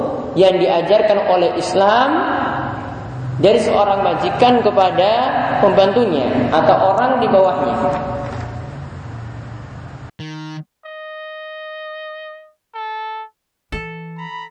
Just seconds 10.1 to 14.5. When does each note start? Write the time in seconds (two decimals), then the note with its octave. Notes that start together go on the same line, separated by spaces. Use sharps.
10.20 D#3
10.85 D#5
12.74 A4
13.72 E3 A4
14.17 A#5 B5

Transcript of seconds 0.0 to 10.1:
yang diajarkan oleh Islam dari seorang majikan kepada pembantunya atau orang di bawahnya.